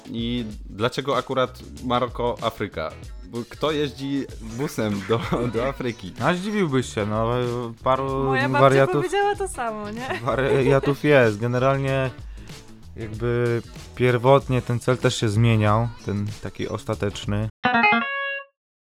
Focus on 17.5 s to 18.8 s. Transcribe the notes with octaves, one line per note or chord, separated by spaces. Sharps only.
B3
A#3
G#4
A#3
C#5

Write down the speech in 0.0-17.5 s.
I dlaczego akurat Maroko, Afryka? Bo kto jeździ busem do, do Afryki? A zdziwiłbyś się, no paru Moja babcia wariatów, powiedziała to samo, nie? wariatów jest. Generalnie Jakby pierwotnie ten cel też się zmieniał, ten taki ostateczny.